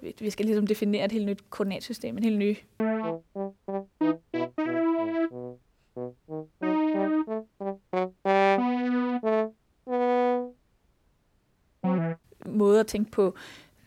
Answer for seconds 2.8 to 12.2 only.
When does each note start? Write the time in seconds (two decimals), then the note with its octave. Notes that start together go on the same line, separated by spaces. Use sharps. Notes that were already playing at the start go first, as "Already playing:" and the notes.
Already playing: A3
3.04 E3
3.36 G3
3.68 G3
4.01 E3 D#4
4.34 B2 E4
4.58 D#4
4.66 B2 E4
4.99 A2
5.31 B2
5.96 B2
6.30 D#3
6.62 F#3 D#4
6.95 G3
7.28 A3
7.60 G3
7.93 F#3
8.25 G3
8.58 B3
9.23 A3
9.88 B3
11.84 F#3 C4
11.98 E3